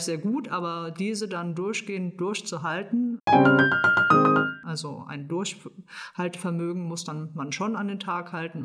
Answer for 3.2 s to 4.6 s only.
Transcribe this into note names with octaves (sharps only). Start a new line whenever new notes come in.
G#5
C#3 G3 C4 G5
F6
G6
F6
F6
F6
D#3 G#3 C4 D#6
D#6
F6